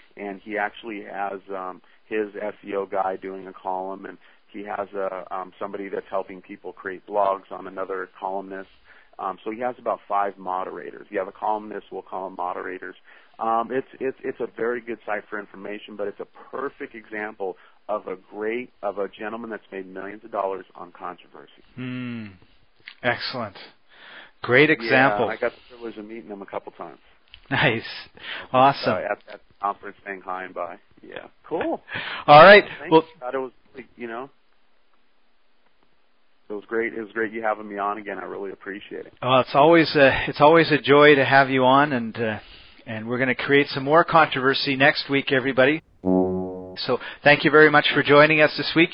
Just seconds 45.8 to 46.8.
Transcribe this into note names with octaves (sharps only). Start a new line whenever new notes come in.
F#2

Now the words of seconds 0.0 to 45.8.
and he actually has um, his SEO guy doing a column, and he has a um, somebody that's helping people create blogs on another columnist. Um, so he has about five moderators. You have a columnist, we'll call them moderators. Um, it's it's it's a very good site for information, but it's a perfect example of a great of a gentleman that's made millions of dollars on controversy. Hmm. Excellent. Great example. Yeah, I got the privilege of meeting him a couple times. Nice. Awesome. At, at the conference saying hi and bye. Yeah. Cool. All right. Thanks. Well, Thought it was you know. It was great. It was great you having me on again. I really appreciate it. well, it's always a, it's always a joy to have you on and uh, and we're going to create some more controversy next week, everybody.